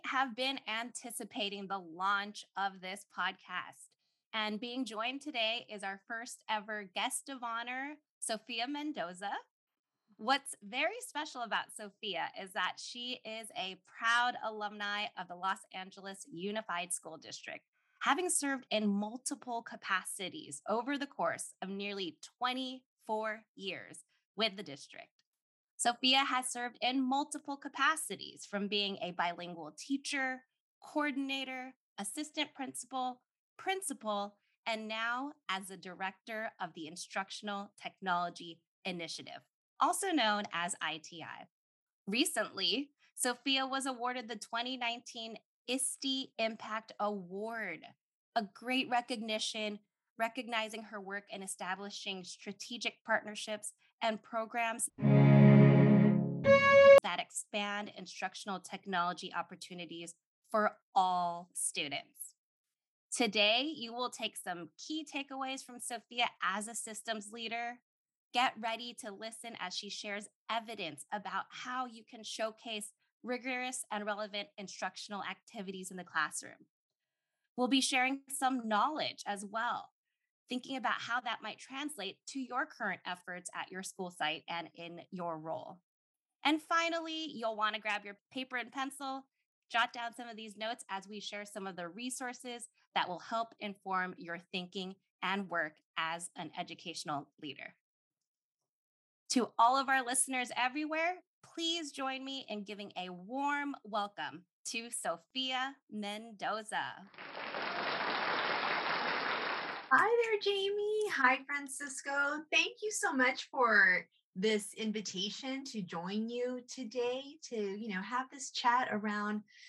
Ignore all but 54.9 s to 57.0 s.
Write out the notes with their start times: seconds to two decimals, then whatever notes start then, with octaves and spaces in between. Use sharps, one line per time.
55.00 C#3 F3 G#3
56.46 C#5